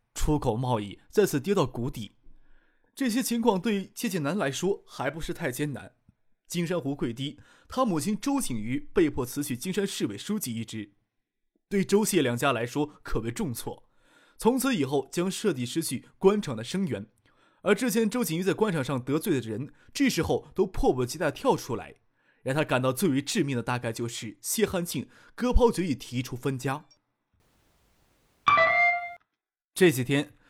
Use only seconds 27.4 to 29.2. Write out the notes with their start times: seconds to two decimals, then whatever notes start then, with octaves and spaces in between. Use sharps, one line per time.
28.48 D6
28.57 E5
28.67 F5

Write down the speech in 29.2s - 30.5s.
这几天。